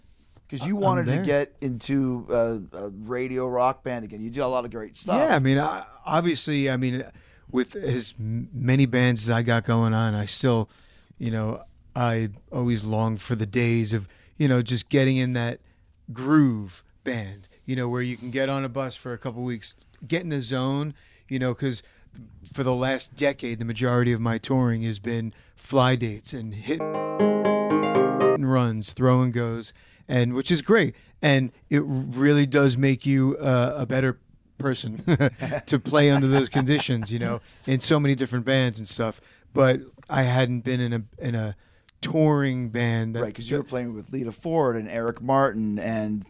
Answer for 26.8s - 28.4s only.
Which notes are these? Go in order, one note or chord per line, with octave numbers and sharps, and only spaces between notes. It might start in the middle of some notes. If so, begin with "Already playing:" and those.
Already playing: D#3 G#3 G5
C4
G#3
G#3
D#3
F5
C3
C3 D#5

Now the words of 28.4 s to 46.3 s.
and runs, throw and goes, and which is great. And it really does make you uh, a better person to play under those conditions, you know, in so many different bands and stuff. But I hadn't been in a in a touring band, that, Right, because you were playing with Lita Ford and Eric Martin and